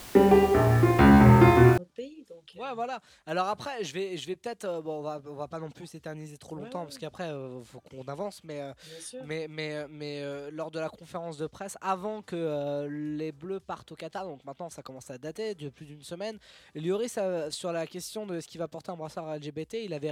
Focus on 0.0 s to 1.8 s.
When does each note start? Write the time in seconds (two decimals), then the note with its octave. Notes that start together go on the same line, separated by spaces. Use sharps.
0.15 G3
0.31 G4
0.54 A#1
0.83 F4
0.99 C#2
1.21 E1
1.41 F4
1.57 B2